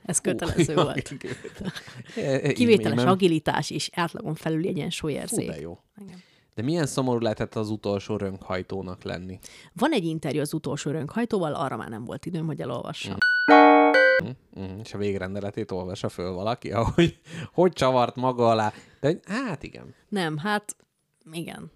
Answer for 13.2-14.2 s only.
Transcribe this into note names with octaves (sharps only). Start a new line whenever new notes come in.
F#6
D4 A#4 D#5 F#5 G#5 C#6
C5 F#6 G6 B6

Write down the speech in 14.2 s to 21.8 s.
Uh-huh. Uh-huh. És a végrendeletét olvassa föl valaki, ahogy hogy csavart maga alá. De hát igen. Nem, hát igen.